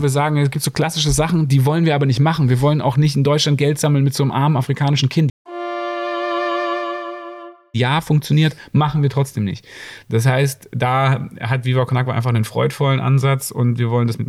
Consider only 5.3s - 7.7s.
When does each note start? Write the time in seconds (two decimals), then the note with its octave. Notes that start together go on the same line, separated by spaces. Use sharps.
5.50 F4 D5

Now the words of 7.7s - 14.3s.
Ja, funktioniert, machen wir trotzdem nicht. Das heißt, da hat Viva Con einfach einen freudvollen Ansatz und wir wollen das mit